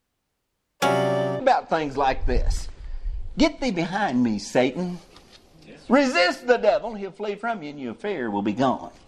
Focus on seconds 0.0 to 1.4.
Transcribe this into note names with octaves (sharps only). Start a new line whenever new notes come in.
C3 F3 F#3 C#4 D5